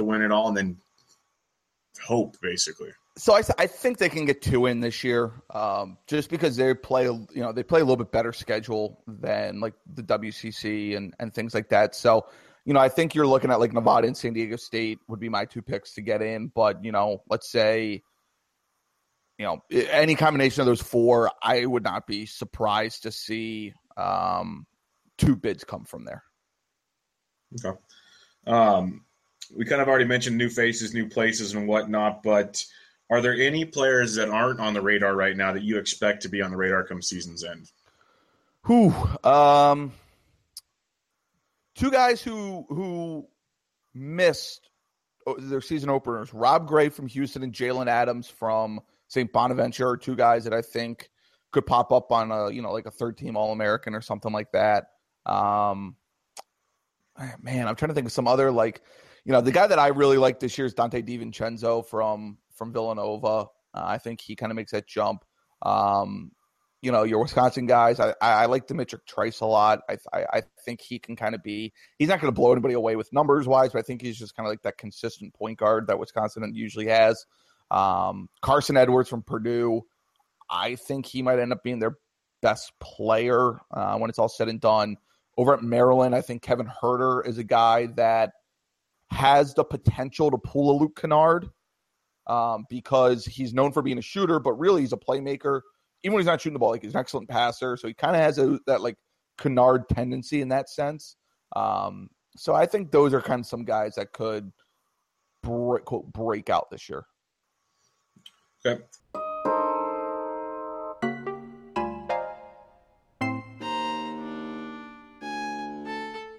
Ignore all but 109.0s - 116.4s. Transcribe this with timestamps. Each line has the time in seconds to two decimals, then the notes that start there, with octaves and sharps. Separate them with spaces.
109.14 D#5
109.45 D#4 A4 A#4 C5
111.02 C#3 A#3 F#4 F#6 B6
111.27 G4
111.76 D2 G3 F4 G#5 B5 E7
112.09 C5 D5 D#5 F5 G#5 A#5
113.21 A2 C4 C6 C7 E7
113.61 D#2 C5 A#5
114.19 D4
115.22 D2 G#5
115.86 A4 A5